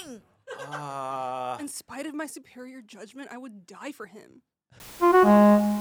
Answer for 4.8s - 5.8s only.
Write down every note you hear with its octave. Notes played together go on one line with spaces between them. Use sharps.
F4
F#4
G#3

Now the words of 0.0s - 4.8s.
Uh, In spite of my superior judgment, I would die for him.